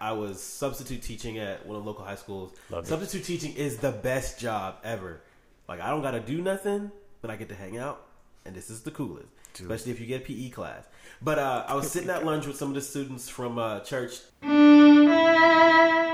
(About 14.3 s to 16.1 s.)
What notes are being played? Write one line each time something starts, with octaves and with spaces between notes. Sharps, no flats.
D4
E4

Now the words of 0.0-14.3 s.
I was substitute teaching at one of the local high schools. Love it. substitute teaching is the best job ever. Like I don't gotta do nothing, but I get to hang out, and this is the coolest. Especially if you get a PE class. But uh, I was sitting at lunch with some of the students from uh, church.